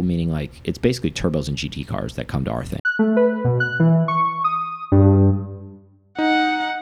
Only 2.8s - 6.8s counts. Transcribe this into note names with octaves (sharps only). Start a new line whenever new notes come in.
F#6
A3
B4
B2
F#6
E3
C#6
D#6
G2
D#4 F#5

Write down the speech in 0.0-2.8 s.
Meaning, like it's basically turbos and GT cars that come to our thing.